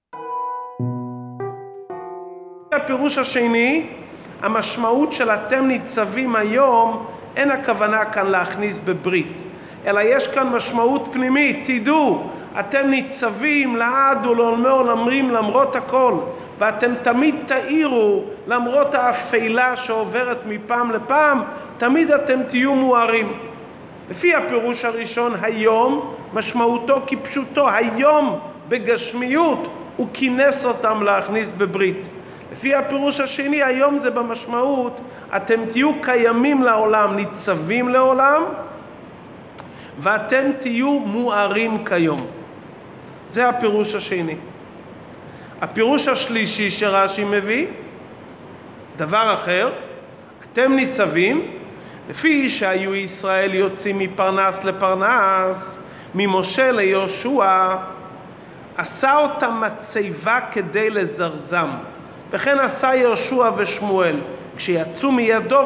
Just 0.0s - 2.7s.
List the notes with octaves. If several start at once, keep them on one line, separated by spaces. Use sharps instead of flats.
B4 F#5 G#5
B2
G4
F3 F#4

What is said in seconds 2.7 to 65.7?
הפירוש השני, המשמעות של אתם ניצבים היום, אין הכוונה כאן להכניס בברית, אלא יש כאן משמעות פנימית, תדעו, אתם ניצבים לעד ולעולמי עולמים למרות הכל, ואתם תמיד תאירו למרות האפלה שעוברת מפעם לפעם, תמיד אתם תהיו מוארים. לפי הפירוש הראשון, היום, משמעותו כפשוטו, היום בגשמיות הוא כינס אותם להכניס בברית. לפי הפירוש השני, היום זה במשמעות, אתם תהיו קיימים לעולם, ניצבים לעולם, ואתם תהיו מוארים כיום. זה הפירוש השני. הפירוש השלישי שרש"י מביא, דבר אחר, אתם ניצבים לפי שהיו ישראל יוצאים מפרנס לפרנס, ממשה ליהושע, עשה אותם מצבה כדי לזרזם. וכן עשה יהושע ושמואל, כשיצאו מידו